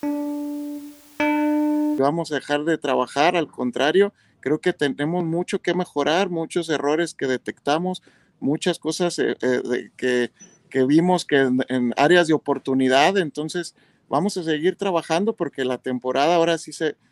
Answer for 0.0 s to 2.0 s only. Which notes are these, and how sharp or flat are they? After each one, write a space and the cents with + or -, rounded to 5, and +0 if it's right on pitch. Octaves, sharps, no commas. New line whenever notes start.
D4 -10
D4 +35